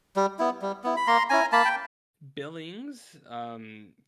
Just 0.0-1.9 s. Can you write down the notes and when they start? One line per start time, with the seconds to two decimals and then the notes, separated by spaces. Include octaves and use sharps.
0.16 G3
0.39 B3 E4
0.62 G3
0.84 B3 E4
0.97 B5
1.07 A#3 A#5 C6
1.30 C#4 E4 G#5 A#5
1.52 A#3 A5 B5
1.65 G5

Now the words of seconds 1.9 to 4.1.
Billings um,